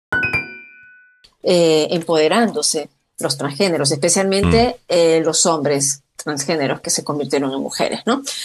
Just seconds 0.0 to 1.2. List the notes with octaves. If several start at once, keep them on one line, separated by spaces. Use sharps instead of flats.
F#6
D#7
D7